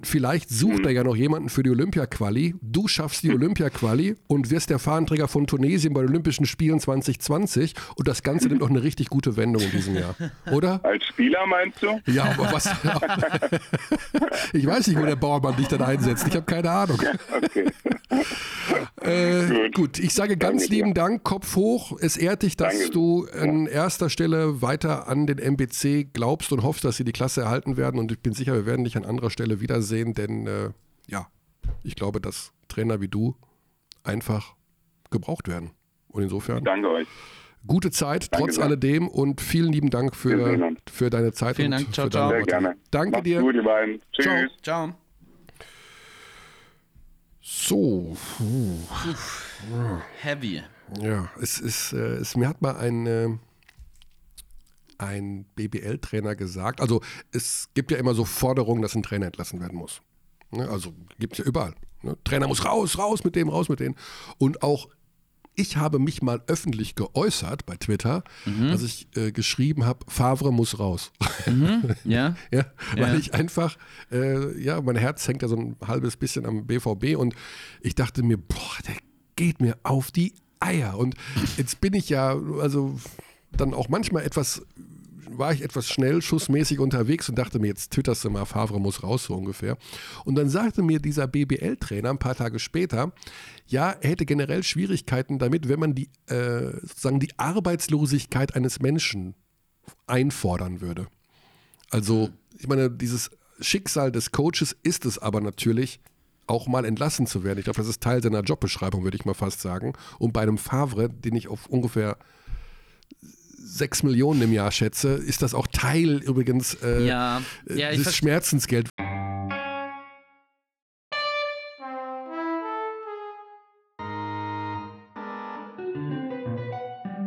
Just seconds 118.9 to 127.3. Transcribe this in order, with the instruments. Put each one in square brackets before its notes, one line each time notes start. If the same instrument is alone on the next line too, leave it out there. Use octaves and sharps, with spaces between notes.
[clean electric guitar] G2
C#4
[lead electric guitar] D5
[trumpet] C4
E4
A4
G#4
[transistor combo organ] G#2 D#4 A#4 A#5 C6
G#3 B3 D4 A4 A#4
[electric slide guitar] F#4
D3
C4
B4
A#2
B4
F#5
G3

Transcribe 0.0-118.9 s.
Vielleicht sucht mhm. er ja noch jemanden für die Olympia-Quali. Du schaffst die Olympia-Quali und wirst der Fahnenträger von Tunesien bei den Olympischen Spielen 2020. Und das Ganze nimmt auch eine richtig gute Wendung in diesem Jahr. Oder? Als Spieler meinst du? Ja, aber was? ich weiß nicht, wo der Bauermann dich dann einsetzt. Ich habe keine Ahnung. Okay. Äh, gut. gut. ich sage ganz Danke lieben dir. Dank, Kopf hoch. Es ehrt dich, dass Danke. du an erster Stelle weiter an den MBC glaubst und hoffst, dass sie die Klasse erhalten werden. Und ich bin sicher, wir werden dich an anderer Stelle wiedersehen, denn äh, ja, ich glaube, dass Trainer wie du einfach gebraucht werden. Und insofern. Danke euch. Gute Zeit, Danke trotz sehr. alledem und vielen lieben Dank für, für deine Zeit. Vielen Dank, ciao, ciao. Sehr gerne. Danke Macht's dir. Gut, ihr beiden. Tschüss. Ciao. ciao. So. Heavy. Ja, es ist, äh, es, mir hat mal ein, äh, ein BBL-Trainer gesagt, also es gibt ja immer so Forderungen, dass ein Trainer entlassen werden muss. Ne? Also gibt es ja überall. Ne? Trainer muss raus, raus mit dem, raus mit denen. Und auch ich habe mich mal öffentlich geäußert bei Twitter, mhm. dass ich äh, geschrieben habe, Favre muss raus. Mhm. Ja. ja. Weil ja. ich einfach, äh, ja, mein Herz hängt ja so ein halbes bisschen am BVB und ich dachte mir, boah, der geht mir auf die Eier. Und jetzt bin ich ja, also dann auch manchmal etwas war ich etwas schnellschussmäßig unterwegs und dachte mir, jetzt twitterst du mal, Favre muss raus, so ungefähr. Und dann sagte mir dieser BBL-Trainer ein paar Tage später, ja, er hätte generell Schwierigkeiten damit, wenn man die, äh, sozusagen die Arbeitslosigkeit eines Menschen einfordern würde. Also, ich meine, dieses Schicksal des Coaches ist es aber natürlich, auch mal entlassen zu werden. Ich glaube, das ist Teil seiner Jobbeschreibung, würde ich mal fast sagen. Und bei einem Favre, den ich auf ungefähr 6 Millionen im Jahr schätze, ist das auch Teil übrigens äh, ja, ja, des Schmerzensgeld,